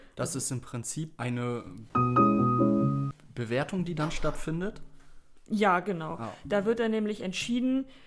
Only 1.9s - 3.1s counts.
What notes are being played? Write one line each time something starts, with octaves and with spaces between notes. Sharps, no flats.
B2 D#6
G#3 C#4 E4 D#6
B2
G#3 C#4 E4
C#3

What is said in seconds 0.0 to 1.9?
Das ist im Prinzip eine